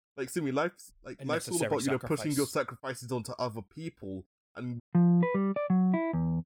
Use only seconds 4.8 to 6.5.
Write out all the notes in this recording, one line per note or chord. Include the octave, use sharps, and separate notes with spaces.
F3
B4
G3
D5
F#3
E4
E2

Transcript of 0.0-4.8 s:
like. Simi, life's like life's all about you know pushing your sacrifices onto other people and